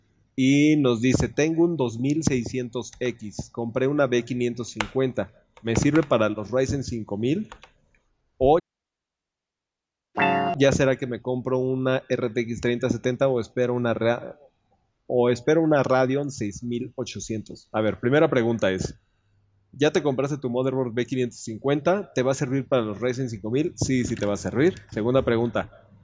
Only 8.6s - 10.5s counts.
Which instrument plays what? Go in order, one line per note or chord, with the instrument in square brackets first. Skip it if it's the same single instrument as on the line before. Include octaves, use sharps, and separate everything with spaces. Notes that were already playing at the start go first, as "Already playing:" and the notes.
[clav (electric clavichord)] G#2 C#3 A5 [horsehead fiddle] F#3 F5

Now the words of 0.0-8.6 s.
y nos dice, tengo un 2600X, compré una B550, ¿me sirve para los Ryzen 5000? ¿O